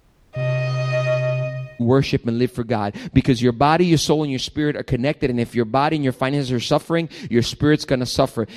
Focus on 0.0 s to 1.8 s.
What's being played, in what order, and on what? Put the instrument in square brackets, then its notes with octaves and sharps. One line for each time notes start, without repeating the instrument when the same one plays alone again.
[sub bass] C3 [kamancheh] D#5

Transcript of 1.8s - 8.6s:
worship and live for God because your body, your soul, and your spirit are connected. And if your body and your finances are suffering, your spirit's going to suffer.